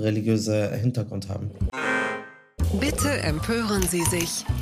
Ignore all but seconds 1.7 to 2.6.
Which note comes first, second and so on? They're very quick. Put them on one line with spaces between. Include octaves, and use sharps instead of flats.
C3 D#3 A2 C4 G#3